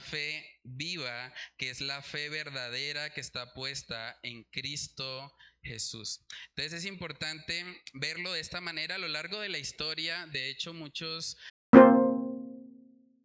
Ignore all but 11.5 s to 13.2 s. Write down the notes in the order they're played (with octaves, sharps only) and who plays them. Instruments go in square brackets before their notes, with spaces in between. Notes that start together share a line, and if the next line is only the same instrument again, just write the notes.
[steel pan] A#3 C4 F4 C5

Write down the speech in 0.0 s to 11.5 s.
fe viva, que es la fe verdadera que está puesta en Cristo Jesús. Entonces es importante verlo de esta manera a lo largo de la historia. De hecho, muchos